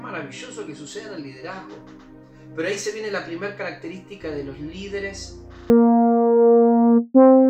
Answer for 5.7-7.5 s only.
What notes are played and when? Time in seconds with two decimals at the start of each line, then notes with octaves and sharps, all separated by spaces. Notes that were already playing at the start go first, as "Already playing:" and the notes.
Already playing: A#3
7.14 C4